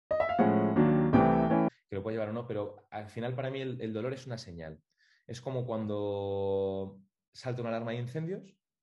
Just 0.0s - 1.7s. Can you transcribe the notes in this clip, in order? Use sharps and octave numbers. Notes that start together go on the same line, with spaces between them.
D#5
E5
F5
A2 F3 G#3 C#4 F#5
D#2 D#3 F#3 A#3 D4
C2 C3 E3 A3 G5
E3 A3 C#4 E4